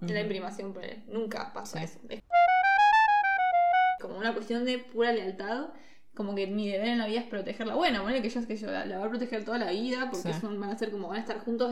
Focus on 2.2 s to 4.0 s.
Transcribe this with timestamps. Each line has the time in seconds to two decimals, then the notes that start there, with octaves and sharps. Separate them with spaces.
2.33 F5
2.48 F#5
2.63 G5
2.78 G#5
2.93 A5
3.08 G#5
3.23 G5
3.38 F#5
3.53 F5
3.73 F#5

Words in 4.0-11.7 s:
como una cuestión de pura lealtad. Como que mi deber en la vida es protegerla. Bueno, bueno, que yo es que yo la, la va a proteger toda la vida porque Sí. son, van a ser como van a estar juntos